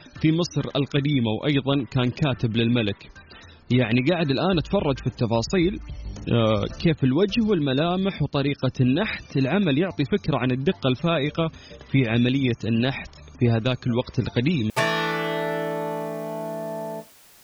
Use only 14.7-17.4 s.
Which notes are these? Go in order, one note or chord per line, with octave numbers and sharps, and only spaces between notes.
E3 A3 D4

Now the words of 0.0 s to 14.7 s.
في مصر القديمة وأيضا كان كاتب للملك. يعني قاعد الآن أتفرج في التفاصيل آه، كيف الوجه والملامح وطريقة النحت العمل يعطي فكرة عن الدقة الفائقة في عملية النحت في هذاك الوقت القديم.